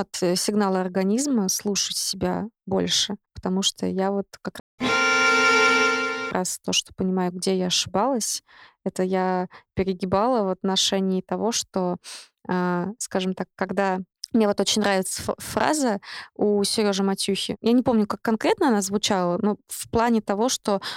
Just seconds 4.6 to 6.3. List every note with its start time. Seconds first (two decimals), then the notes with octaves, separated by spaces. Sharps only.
4.82 C4 A4 A#4